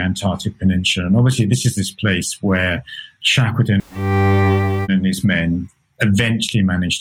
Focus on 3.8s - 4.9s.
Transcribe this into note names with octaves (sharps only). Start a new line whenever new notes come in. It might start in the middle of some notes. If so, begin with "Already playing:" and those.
G2 G4